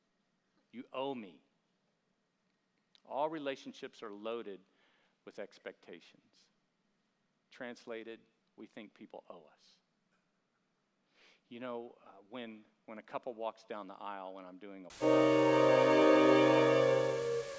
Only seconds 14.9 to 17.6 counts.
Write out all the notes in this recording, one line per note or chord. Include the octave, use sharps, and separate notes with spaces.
C3 D#4 A#4 C#5 D5